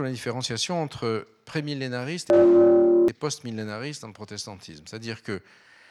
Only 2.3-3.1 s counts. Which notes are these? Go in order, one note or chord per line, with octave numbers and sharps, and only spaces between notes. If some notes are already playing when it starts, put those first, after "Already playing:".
Already playing: G3 A#3 C#4 F4